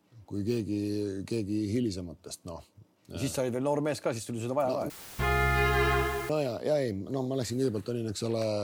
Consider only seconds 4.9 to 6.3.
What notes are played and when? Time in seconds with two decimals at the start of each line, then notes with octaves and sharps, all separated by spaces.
5.19 C2 F4 G#4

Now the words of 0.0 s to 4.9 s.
kui keegi, keegi hilisematest, noh. Siis sa olid veel noor mees ka, siis tuli seda vaja no, ka.